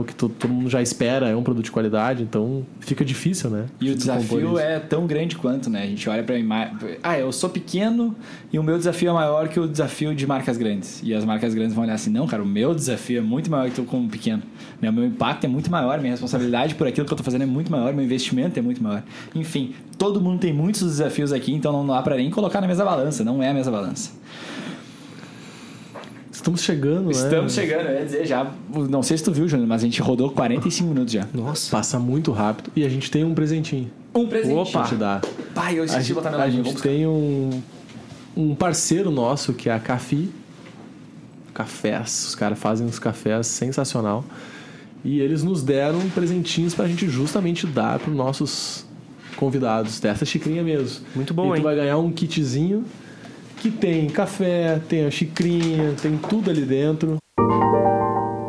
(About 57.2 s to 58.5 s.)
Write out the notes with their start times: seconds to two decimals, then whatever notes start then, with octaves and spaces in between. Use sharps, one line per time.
57.38 A2 G3 A#3 A#5 D6
57.49 A5 C6
57.61 G5 A#5
57.73 A#4 D5
57.85 G5 A#5
58.00 A5 C6
58.16 G5 A#5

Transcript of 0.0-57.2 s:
O que to- todo mundo já espera é um produto de qualidade, então fica difícil, né? E o desafio é tão grande quanto, né? A gente olha pra imagem. Ah, eu sou pequeno e o meu desafio é maior que o desafio de marcas grandes. E as marcas grandes vão olhar assim: não, cara, o meu desafio é muito maior que tu como pequeno. Né? O meu impacto é muito maior, minha responsabilidade por aquilo que eu tô fazendo é muito maior, meu investimento é muito maior. Enfim, todo mundo tem muitos desafios aqui, então não dá pra nem colocar na mesma balança. Não é a mesma balança. Estamos chegando, né? Estamos chegando, eu ia dizer já. Não sei se tu viu, Júnior, mas a gente rodou 45 minutos já. Nossa. Passa muito rápido. E a gente tem um presentinho Um presente. Opa. pra te dar. Pai, eu A esqueci de gente, botar meu a gente vamos tem um, um parceiro nosso que é a Cafi. Cafés. Os caras fazem uns cafés sensacional. E eles nos deram presentinhos pra gente justamente dar pros nossos convidados dessa xicrinha mesmo. Muito bom, e tu hein? vai ganhar um kitzinho que tem café, tem a xicrinha, tem tudo ali dentro.